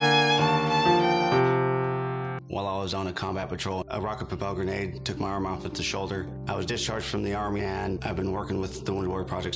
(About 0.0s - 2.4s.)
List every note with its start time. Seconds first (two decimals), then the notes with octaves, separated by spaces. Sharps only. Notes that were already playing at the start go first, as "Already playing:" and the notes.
Already playing: D3 A#3 G#5
0.39 D#2 A5
0.69 A5
0.85 F3
1.00 G5
1.32 C3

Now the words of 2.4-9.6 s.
While I was on a combat patrol, a rocket propelled grenade took my arm off at the shoulder. I was discharged from the Army and I've been working with the Wounded Warrior Project